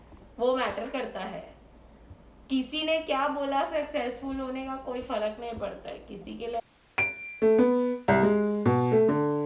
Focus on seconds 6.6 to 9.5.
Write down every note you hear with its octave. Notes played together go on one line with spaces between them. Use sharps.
D7
A3
B3
C2
G#3
B2
A3
D3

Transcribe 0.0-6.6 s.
वो matter करता है किसी ने क्या बोला सक्सेसफुल होने का कोई फ़र्क नहीं पड़ता है किसी के लिए